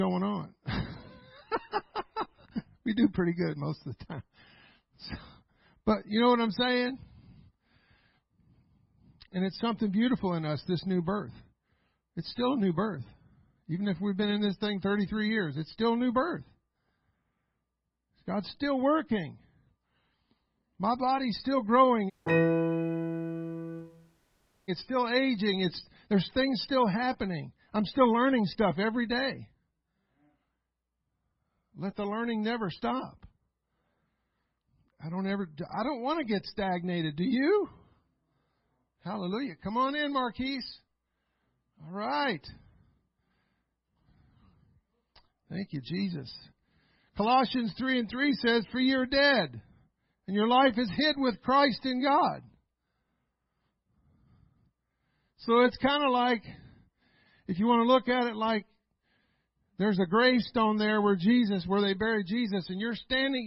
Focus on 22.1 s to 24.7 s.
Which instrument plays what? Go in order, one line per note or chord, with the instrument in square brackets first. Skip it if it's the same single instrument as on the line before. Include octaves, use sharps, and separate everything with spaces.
[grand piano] E3 B4 A#6 D#7